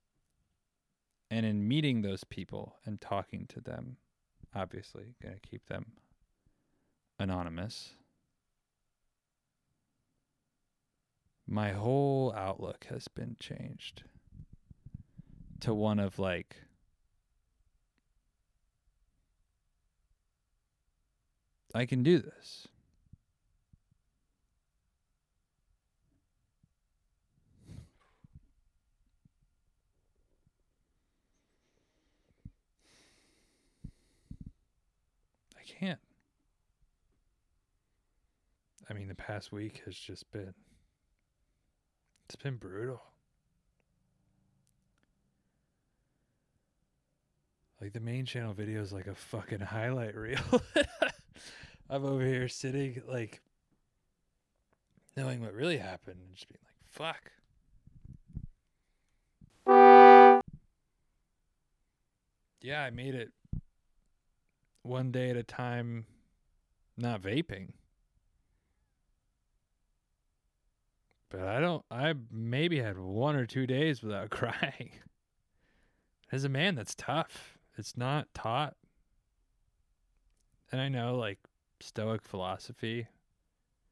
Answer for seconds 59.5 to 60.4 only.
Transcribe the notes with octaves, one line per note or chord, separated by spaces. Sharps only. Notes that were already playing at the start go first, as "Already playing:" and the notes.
B3 G4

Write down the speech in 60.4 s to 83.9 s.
Yeah, I made it one day at a time not vaping. But I don't, I maybe had one or two days without crying. As a man, that's tough. It's not taught. And I know, like, Stoic philosophy